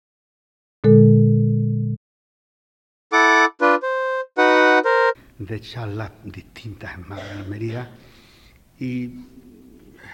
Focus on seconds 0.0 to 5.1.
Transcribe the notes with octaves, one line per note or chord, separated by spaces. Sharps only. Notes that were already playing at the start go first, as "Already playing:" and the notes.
A#2 D3 G#3 A4
E4 A4 F#5 D6
D4 F4 B4
C5
D#4 F#4 B4 F#5
A#4 C5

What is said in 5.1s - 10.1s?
de charlas distintas en Madrid Almería y